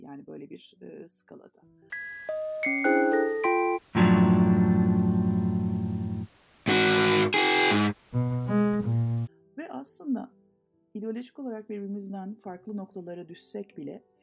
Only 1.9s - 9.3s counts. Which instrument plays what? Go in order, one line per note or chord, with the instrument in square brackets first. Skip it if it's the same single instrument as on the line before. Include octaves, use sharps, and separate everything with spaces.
[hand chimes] G#6 B6
D#5
C#4 C7 C#7
D4 E4 G#4 C5 G5 F#6
A4 A#6
F4 A4 G5 C6 B6 D7
[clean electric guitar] F#2 A2 F3 F#3 D4
[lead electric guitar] G#2 F#4
F#4 G#4
G#2
[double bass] B2
G#3
A#2